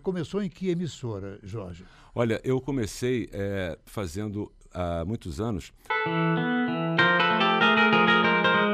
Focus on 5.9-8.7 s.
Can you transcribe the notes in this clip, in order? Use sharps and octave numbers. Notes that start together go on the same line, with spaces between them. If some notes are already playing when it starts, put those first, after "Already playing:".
Already playing: A4 B4
E3
B3
E3
F3 A#4 C5
A4 B4
A3
G4 A4
A3 G#4 A#4
G#4 A#4
F3 G#4 A#4
G#4 A#4
G#3 A#4 C5
A#4 C5
G#3